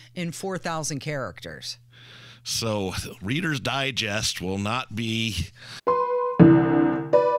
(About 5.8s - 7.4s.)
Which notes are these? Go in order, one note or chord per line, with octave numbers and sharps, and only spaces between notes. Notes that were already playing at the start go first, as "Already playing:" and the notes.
B4 C6
C2 D3 E3
B4 D5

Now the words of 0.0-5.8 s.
in 4,000 characters. So Reader's Digest will not be